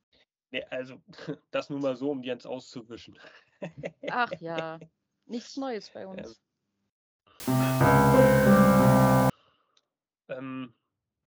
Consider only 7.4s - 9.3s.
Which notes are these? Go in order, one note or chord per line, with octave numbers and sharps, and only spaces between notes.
C3
C#2
C4
G3
C3